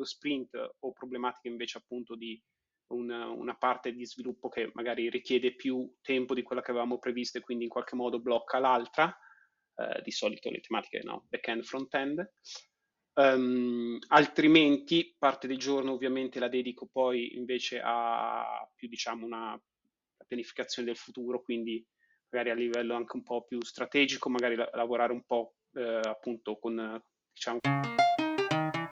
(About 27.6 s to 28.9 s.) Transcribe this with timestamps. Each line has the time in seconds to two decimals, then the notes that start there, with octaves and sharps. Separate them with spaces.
27.64 C#3
27.84 A#3
27.98 F5
28.18 D#4
28.38 G4
28.51 D#3
28.74 E3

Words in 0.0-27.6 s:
sprint o problematiche invece appunto di una, una, parte di sviluppo che magari richiede più tempo di quella che avevamo previsto e quindi in qualche modo blocca l'altra, eh, di solito le tematiche no, back-end, front-end. Um, altrimenti parte del giorno ovviamente la dedico poi invece a più diciamo una pianificazione del futuro, quindi magari a livello anche un po' più strategico, magari la- lavorare un po' eh, appunto con diciamo,